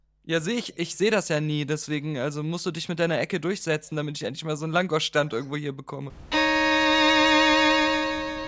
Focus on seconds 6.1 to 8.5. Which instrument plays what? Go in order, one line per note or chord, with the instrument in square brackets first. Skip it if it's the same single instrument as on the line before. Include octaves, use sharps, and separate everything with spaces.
[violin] D#4 C#5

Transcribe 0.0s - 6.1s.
Ja, sehe ich, ich sehe das ja nie, deswegen, also musst du dich mit deiner Ecke durchsetzen, damit ich endlich mal so einen Langosch-Stand irgendwo hier bekomme.